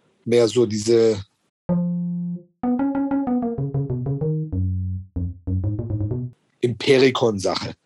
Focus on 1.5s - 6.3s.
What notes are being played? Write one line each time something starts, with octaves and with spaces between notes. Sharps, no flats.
F3
B3
C#4
C#4
C#4
B3
A#3
C#3
C#3
B2
C#3
D#3
F#2
F2
F#2
G#2
A#2
G#2
G#2
B2